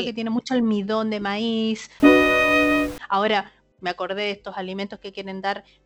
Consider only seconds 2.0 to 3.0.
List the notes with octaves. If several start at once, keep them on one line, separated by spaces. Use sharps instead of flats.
D4 F#4 B4 D#5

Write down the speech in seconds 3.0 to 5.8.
Ahora me acordé de estos alimentos que quieren dar